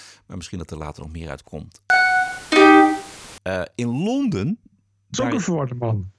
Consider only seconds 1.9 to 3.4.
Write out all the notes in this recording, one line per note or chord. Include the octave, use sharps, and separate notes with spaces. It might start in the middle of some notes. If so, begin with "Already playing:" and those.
Already playing: F#5
D#4 G4